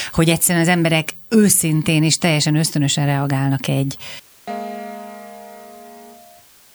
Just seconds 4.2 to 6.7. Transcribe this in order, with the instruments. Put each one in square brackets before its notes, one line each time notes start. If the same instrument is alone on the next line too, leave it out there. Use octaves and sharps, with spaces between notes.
[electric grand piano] G#3 A#3 [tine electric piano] D#5 F5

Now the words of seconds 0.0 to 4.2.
hogy egyszerűen az emberek őszintén és teljesen ösztönösen reagálnak egy,